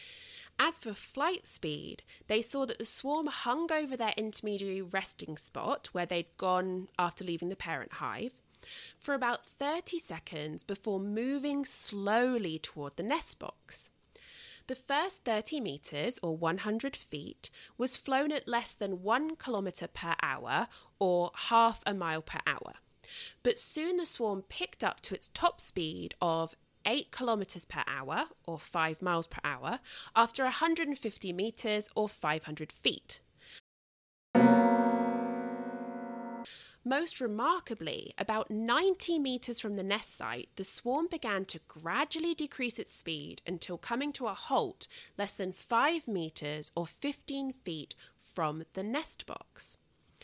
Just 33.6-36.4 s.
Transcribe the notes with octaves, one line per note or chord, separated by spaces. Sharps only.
C3 F#3 A#3 B3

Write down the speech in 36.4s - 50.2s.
Most remarkably, about 90 metres from the nest site, the swarm began to gradually decrease its speed until coming to a halt less than 5 metres or 15 feet from the nest box.